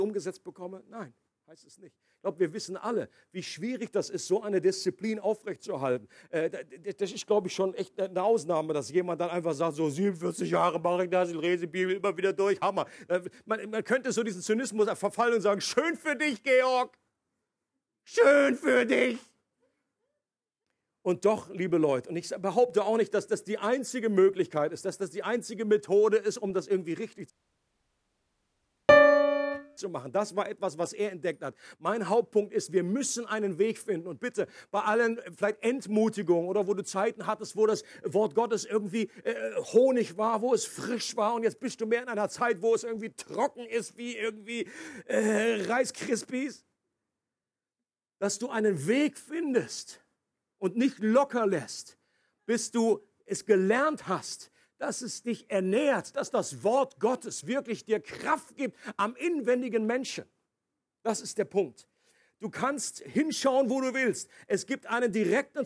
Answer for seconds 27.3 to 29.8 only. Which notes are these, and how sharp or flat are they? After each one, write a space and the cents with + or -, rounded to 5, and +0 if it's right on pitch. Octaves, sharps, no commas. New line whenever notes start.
C#4 +25 D5 +0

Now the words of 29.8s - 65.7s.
zu machen. Das war etwas, was er entdeckt hat. Mein Hauptpunkt ist, wir müssen einen Weg finden. Und bitte, bei allen vielleicht Entmutigungen oder wo du Zeiten hattest, wo das Wort Gottes irgendwie äh, Honig war, wo es frisch war und jetzt bist du mehr in einer Zeit, wo es irgendwie trocken ist wie irgendwie äh, Reiskrispies, dass du einen Weg findest und nicht locker lässt, bis du es gelernt hast, dass es dich ernährt, dass das Wort Gottes wirklich dir Kraft gibt am inwendigen Menschen. Das ist der Punkt. Du kannst hinschauen, wo du willst. Es gibt einen direkten